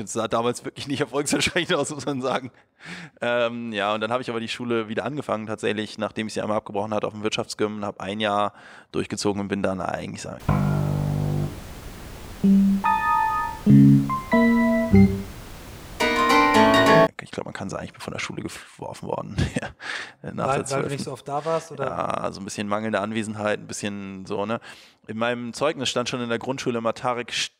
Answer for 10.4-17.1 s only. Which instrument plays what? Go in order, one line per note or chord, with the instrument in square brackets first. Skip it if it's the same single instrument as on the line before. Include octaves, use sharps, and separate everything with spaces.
[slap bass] G1
[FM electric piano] G3
A5 A#5 D#6 A6
C#3 G#3
C6
A#3 E5 B5 B6
C2 G2 G3 G4 C7
[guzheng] A#3 B3 D#4 B4
F4 D#5
C4 D4 A#4 B4 G5 C6
A2 A3 C#4
A#2 F#4 A#5
D#3 E3 G3 A3 C#5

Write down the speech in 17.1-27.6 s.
ich glaube, man kann sagen, ich bin von der Schule geworfen worden. Nach weil, weil du nicht so oft da warst? Oder? Ja, so ein bisschen mangelnde Anwesenheit, ein bisschen so, ne. In meinem Zeugnis stand schon in der Grundschule immer Tarek